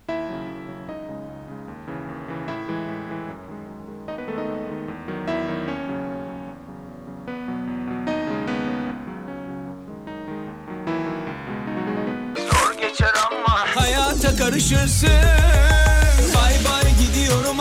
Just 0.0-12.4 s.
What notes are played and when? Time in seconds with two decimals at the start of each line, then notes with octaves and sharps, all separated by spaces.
0.08 D#2 E4 E5
0.29 C#3 F#3
0.48 D#2
0.68 C#3 F#3
0.89 C#2 D#4 D#5
1.08 C#3 G#3
1.28 C#2
1.48 C#3 G#3
1.68 D#2
1.88 C#3 E3
2.09 D#2
2.28 C#3 E3
2.48 A2 E4 E5
2.68 E3 G#3
2.88 A2
3.08 E3 G#3
3.28 F#2
3.48 D#3 G#3
3.68 F#2
3.88 D#3 G#3
4.08 D#2 D#4 D#5
4.18 B3 B4
4.28 D#3 G#3 A3 A4
4.38 D#4 D#5
4.48 D#2
4.68 D#3 G#3
4.88 E2
5.08 D#3 F#3
5.28 E2 E4 E5
5.48 D#3 F#3
5.67 D#2 C#4 C#5
5.88 C#3 F#3
6.08 D#2
6.28 C#3 F#3
6.48 E2
6.68 C#3 F#3
6.88 E2
7.07 C#3 F#3
7.28 E2 B3 B4
7.48 B2 F#3
7.67 E2
7.87 B2 F#3
8.07 D#2 D#4 D#5
8.27 C#3 G#3
8.47 D#2 B3 B4
8.67 C#3 G#3
8.87 C#2
9.07 C#3 F#3
9.28 C#2 C#4
9.47 C#3 F#3
9.67 F#2
9.88 D#3 G#3
10.07 F#2 D#4
10.28 D#3 G#3
10.47 D#2
10.68 D#3 F#3
10.86 D#2 E3 E4
11.06 D#3 F#3
11.27 C#2
11.47 B2 G#3
11.67 C#2 D#4
11.77 F#3 F#4
11.87 G#3 G#4
11.90 B2
11.97 D#4 D#5
12.07 D#2 B3 B4